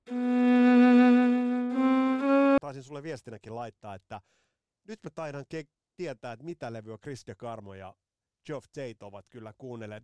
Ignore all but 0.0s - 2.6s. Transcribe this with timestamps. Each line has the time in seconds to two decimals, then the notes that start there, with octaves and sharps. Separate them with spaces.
0.12 B3
1.73 C4
2.26 C#4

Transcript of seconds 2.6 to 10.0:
taisin sulle viestinäkin laittaa, että nyt mä taidan ke- tietää, että mitä levyä Chris de Carmo ja Geoff Tate ovat kyllä kuunnelleet.